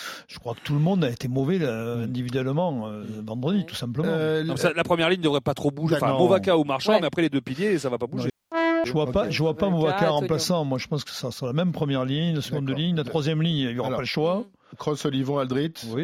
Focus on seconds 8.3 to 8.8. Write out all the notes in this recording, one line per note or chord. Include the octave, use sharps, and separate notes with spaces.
E4